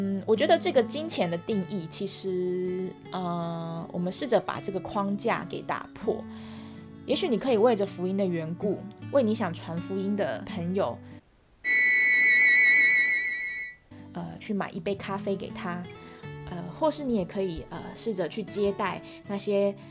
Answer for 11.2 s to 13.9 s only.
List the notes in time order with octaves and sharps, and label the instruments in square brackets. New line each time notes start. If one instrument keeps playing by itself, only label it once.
[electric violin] B6 C#7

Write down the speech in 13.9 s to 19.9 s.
呃，去买一杯咖啡给他。呃，或是你也可以呃试着去接待那些